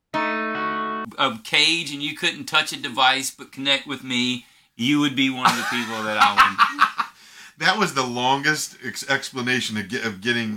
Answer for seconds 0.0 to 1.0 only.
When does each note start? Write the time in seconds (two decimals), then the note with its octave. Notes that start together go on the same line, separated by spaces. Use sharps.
0.14 A3 D#4
0.55 F#4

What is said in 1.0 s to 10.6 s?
a, a cage and you couldn't touch a device but connect with me. You would be one of the people that I would. that was the longest ex- explanation of, get, of getting.